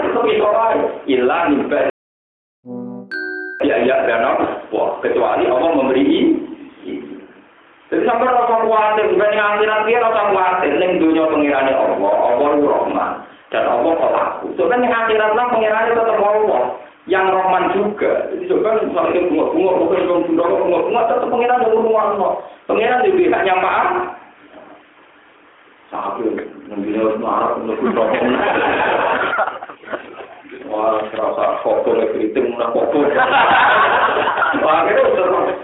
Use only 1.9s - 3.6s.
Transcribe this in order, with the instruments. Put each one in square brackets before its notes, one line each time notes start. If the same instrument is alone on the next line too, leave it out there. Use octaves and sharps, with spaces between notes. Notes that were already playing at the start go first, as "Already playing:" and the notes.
[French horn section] B2 G3 B3
[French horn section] D#4 F#4 [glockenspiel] F#6 G6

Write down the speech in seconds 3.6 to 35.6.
di ayat dan Wah, kecuali Allah memberi Jadi sampai rasa khawatir, bukan yang akhirat dia rasa khawatir. Ini dunia pengirannya Allah, Allah Rahman. Dan Allah pelaku. So kan yang akhirat lah pengirannya tetap Allah. Yang Rahman juga. Jadi coba misalnya bunga-bunga, bukan bunga-bunga, bunga-bunga, tetap pengiran yang Allah. Pengiran di pihaknya Pak. Sakit. Mungkin harus marah untuk bertolong. Wah, serasa foto lagi kritik, mana foto. Wah, itu terus